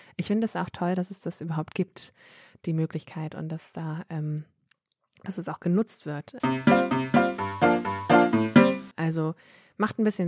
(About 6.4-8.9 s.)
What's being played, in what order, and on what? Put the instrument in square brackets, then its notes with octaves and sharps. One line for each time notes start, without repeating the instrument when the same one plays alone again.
[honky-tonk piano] C3
G3 C4 F4
C3
G3 C4 F4
G2
F3 A#3 D4 F4
G2
F3 A#3 D4 F4
A2
G3 C4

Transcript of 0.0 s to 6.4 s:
Ich finde es auch toll, dass es das überhaupt gibt, die Möglichkeit und dass da, ähm, dass es auch genutzt wird.